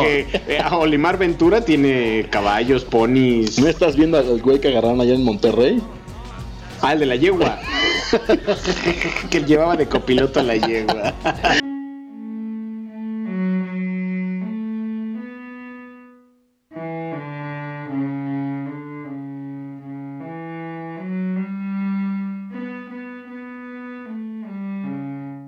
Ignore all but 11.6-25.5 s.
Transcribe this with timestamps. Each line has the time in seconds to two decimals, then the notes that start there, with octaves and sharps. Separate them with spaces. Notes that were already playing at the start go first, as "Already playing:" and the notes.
Already playing: C#4
12.10 A3
12.88 A3
13.25 F#3
13.64 F#3
14.41 A3
15.18 B3
16.73 E3
17.12 D3
17.89 C#3
18.65 D3
19.04 C#3
19.81 C#3
20.20 E3
20.96 F#3
21.36 G3
22.51 B3
22.90 B3
23.28 B3
24.05 A3
24.44 G3
24.83 C#3